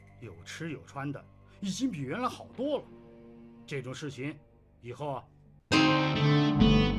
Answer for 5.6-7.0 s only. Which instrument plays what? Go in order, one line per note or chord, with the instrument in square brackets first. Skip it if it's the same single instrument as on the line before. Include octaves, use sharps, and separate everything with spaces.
[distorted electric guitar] D2 [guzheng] C4 D#4 C5
[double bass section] D3 [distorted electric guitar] A3
[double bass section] G1 [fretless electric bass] A3 [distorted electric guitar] B3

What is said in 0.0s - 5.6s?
有吃有穿的，已经比原来好多了。这种事情，以后啊，